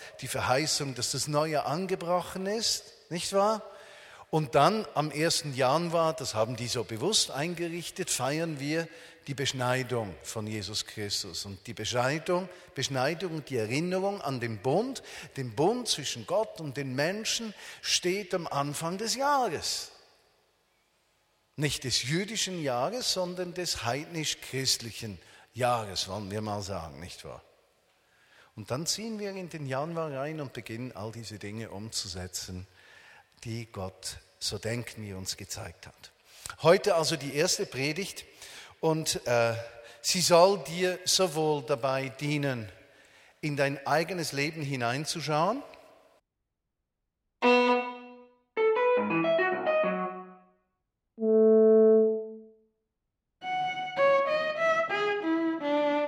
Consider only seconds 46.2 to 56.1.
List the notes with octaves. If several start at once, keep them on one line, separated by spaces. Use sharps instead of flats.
B3
A4
B4
G#2
E3
E5
F#4
C2
D#5
F#3
A3
F#5
C#5
D#5
E5
G#4
E4
D4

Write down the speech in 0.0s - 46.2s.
die Verheißung, dass das Neue angebrochen ist, nicht wahr? Und dann am 1. Januar, das haben die so bewusst eingerichtet, feiern wir die Beschneidung von Jesus Christus. Und die Beschneidung, Beschneidung die Erinnerung an den Bund, den Bund zwischen Gott und den Menschen steht am Anfang des Jahres. Nicht des jüdischen Jahres, sondern des heidnisch-christlichen Jahres. Wollen wir mal sagen, nicht wahr? Und dann ziehen wir in den Januar rein und beginnen all diese Dinge umzusetzen, die Gott, so denken wir, uns gezeigt hat. Heute also die erste Predigt und äh, sie soll dir sowohl dabei dienen, in dein eigenes Leben hineinzuschauen,